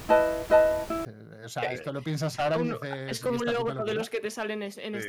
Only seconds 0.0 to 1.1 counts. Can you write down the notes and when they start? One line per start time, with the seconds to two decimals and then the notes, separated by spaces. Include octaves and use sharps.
0.09 E4 B4 D#5 A5
0.50 E4 B4 D#5 A5
0.90 E4